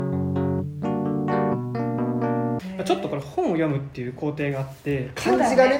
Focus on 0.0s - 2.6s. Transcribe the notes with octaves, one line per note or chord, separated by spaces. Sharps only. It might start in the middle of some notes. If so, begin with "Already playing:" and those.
Already playing: C#3 F#3
F#2
C#3 F#3
D3
G3 A#3 D4 F#4
D3
G3 A#3 D4 F#4
B2
A#3 D4
B2
A#3 D4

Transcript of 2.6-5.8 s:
まあちょっとこれ本を読むっていう工程があって漢字がね。